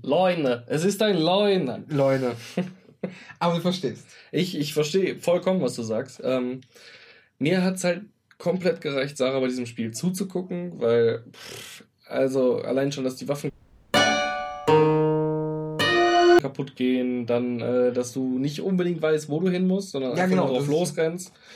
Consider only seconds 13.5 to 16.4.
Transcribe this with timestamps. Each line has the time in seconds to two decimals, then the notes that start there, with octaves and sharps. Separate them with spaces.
13.94 D5 F#5 G#5
14.68 D#3
15.79 F4 D5 D#5 F#6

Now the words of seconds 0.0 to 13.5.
Leune. Es ist ein Leune. Leute. Aber du verstehst. Ich, ich verstehe vollkommen, was du sagst. Ähm, mir hat's halt komplett gereicht, Sarah bei diesem Spiel zuzugucken, weil, pff, also allein schon, dass die Waffen